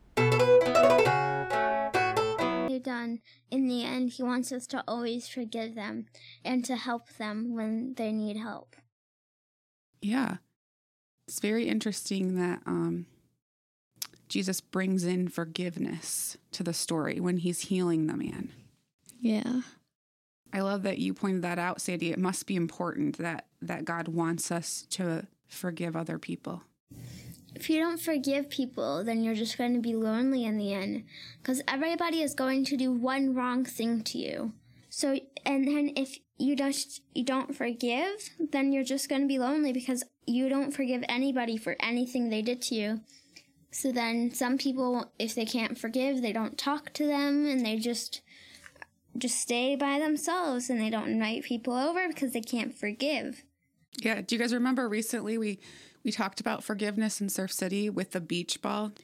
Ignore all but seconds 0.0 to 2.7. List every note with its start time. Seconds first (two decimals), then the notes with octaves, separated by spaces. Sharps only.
0.17 B2 A4
0.32 A4
0.39 B4
0.61 B3 E4
0.75 E5
0.83 C#5
0.90 B4
0.98 A4
1.05 C#3 F#4
1.50 A3 C#4
1.94 A2 F#4
2.17 A4
2.38 F#3 B3 E4